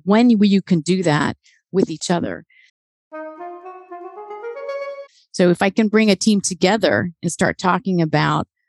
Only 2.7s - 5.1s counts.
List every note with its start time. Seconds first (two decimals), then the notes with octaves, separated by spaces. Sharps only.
3.13 D#4
3.39 F4
3.64 F#4
3.91 F4
4.04 F#4
4.16 G#4
4.29 G#4
4.43 A#4
4.56 C#5
4.68 C#5
4.81 C#5